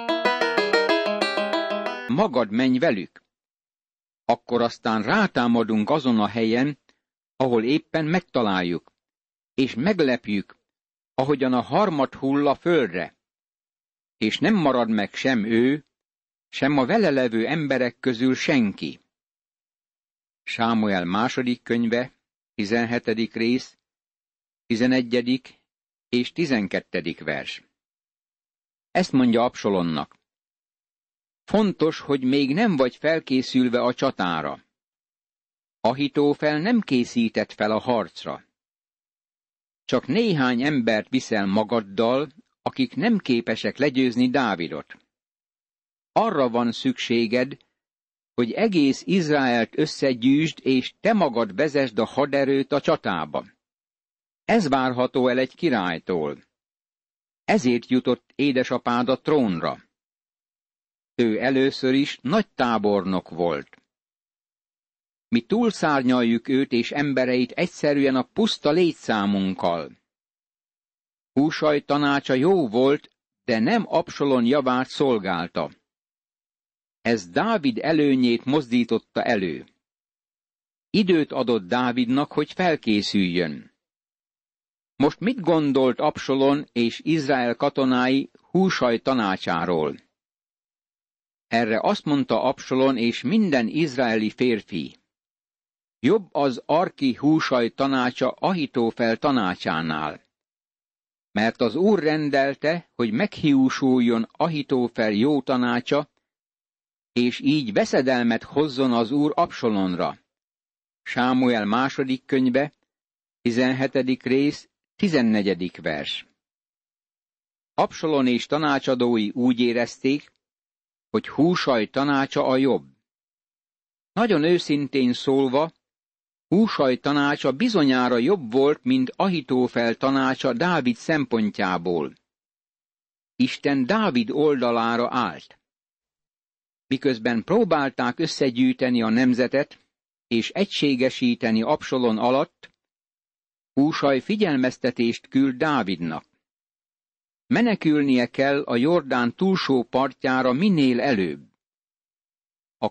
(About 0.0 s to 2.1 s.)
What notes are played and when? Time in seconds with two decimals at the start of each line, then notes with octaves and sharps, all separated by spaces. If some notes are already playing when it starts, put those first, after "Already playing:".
Already playing: A#3
0.09 E4
0.25 B3 B4
0.41 E3 A#4
0.57 G3 G#4
0.73 D#4 A#4
0.89 E4 G#4
1.06 G#3
1.21 C#4 G4
1.37 G#3
1.53 E4
1.70 G#3
1.86 B3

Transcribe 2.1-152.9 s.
magad menj velük. Akkor aztán rátámadunk azon a helyen, ahol éppen megtaláljuk, és meglepjük, ahogyan a harmad hull a földre. És nem marad meg sem ő, sem a vele levő emberek közül senki. Sámuel második könyve, 17. rész, 11. és 12. vers. Ezt mondja Absolonnak. Fontos, hogy még nem vagy felkészülve a csatára. Ahitófel nem készített fel a harcra. Csak néhány embert viszel magaddal, akik nem képesek legyőzni Dávidot. Arra van szükséged, hogy egész Izraelt összegyűjtsd, és te magad vezesd a haderőt a csatába. Ez várható el egy királytól. Ezért jutott édesapád a trónra. Ő először is nagy tábornok volt. Mi túlszárnyaljuk őt és embereit egyszerűen a puszta létszámunkkal. Húsaj tanácsa jó volt, de nem Absolon javát szolgálta. Ez Dávid előnyét mozdította elő. Időt adott Dávidnak, hogy felkészüljön. Most mit gondolt Absolon és Izrael katonái húsaj tanácsáról? Erre azt mondta Absolon és minden izraeli férfi. Jobb az arki húsaj tanácsa Ahitófel tanácsánál. Mert az úr rendelte, hogy meghiúsuljon Ahitófel jó tanácsa, és így veszedelmet hozzon az úr Absolonra. Sámuel második könyve, 17. rész, 14. vers. Absolon és tanácsadói úgy érezték, hogy húsaj tanácsa a jobb. Nagyon őszintén szólva, húsaj tanácsa bizonyára jobb volt, mint Ahitófel tanácsa Dávid szempontjából. Isten Dávid oldalára állt. Miközben próbálták összegyűjteni a nemzetet, és egységesíteni Absolon alatt, Húsaj figyelmeztetést küld Dávidnak. Menekülnie kell a Jordán túlsó partjára minél előbb. A